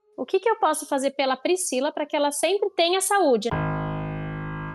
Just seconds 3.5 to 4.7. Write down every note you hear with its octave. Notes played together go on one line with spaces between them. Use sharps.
G#1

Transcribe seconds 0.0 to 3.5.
O que, que eu posso fazer pela Priscila para que ela sempre tenha saúde?